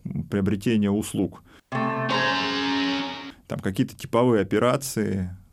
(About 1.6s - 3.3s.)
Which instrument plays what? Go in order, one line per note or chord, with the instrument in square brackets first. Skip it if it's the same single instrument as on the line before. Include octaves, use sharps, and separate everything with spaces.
[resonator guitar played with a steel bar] C3 A3
[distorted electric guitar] C#4 A#5 [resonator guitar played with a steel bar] G#4 C5